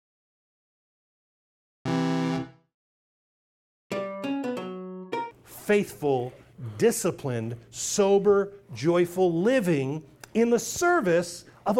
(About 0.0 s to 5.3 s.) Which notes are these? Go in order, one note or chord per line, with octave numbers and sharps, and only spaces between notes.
C3 E3
G3
C#4
B3
F#3
A#4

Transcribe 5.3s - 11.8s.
faithful, disciplined, sober, joyful living in the service of